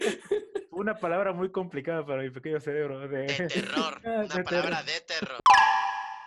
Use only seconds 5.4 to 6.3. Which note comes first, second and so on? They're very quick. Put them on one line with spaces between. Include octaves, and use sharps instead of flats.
B5 G5 G#6 A5